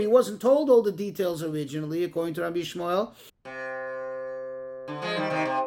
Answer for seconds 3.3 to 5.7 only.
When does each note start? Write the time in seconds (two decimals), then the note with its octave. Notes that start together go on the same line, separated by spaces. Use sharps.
3.45 C3
4.88 D3
5.02 F3 G#3
5.17 D#3 G3
5.30 C3 D#3
5.45 C3